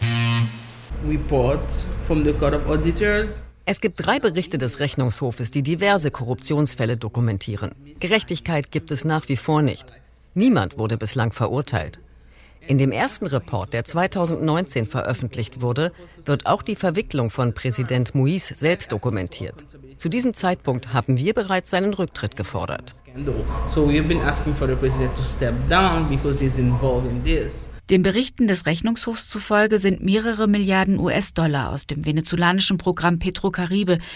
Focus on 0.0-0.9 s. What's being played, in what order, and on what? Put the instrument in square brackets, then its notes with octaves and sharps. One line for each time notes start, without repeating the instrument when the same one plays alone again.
[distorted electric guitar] A#2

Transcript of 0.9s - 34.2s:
reports from the Court of Auditors. Es gibt drei Berichte des Rechnungshofes, die diverse Korruptionsfälle dokumentieren. Gerechtigkeit gibt es nach wie vor nicht. Niemand wurde bislang verurteilt. In dem ersten Report, der 2019 veröffentlicht wurde, wird auch die Verwicklung von Präsident Moïse selbst dokumentiert. Zu diesem Zeitpunkt haben wir bereits seinen Rücktritt gefordert. So Den Berichten des Rechnungshofs zufolge sind mehrere Milliarden US-Dollar aus dem venezolanischen Programm Petrocaribe